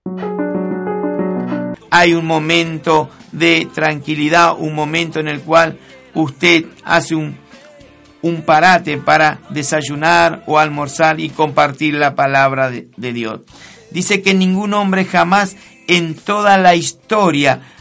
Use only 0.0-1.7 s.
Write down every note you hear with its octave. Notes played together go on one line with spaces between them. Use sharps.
F#3
G#4
D4
F#3
F#3
G#4
D4
F#3
B2
D4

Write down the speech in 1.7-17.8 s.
hay un momento de tranquilidad, un momento en el cual usted hace un un parate para desayunar o almorzar y compartir la palabra de, de Dios. Dice que ningún hombre jamás en toda la historia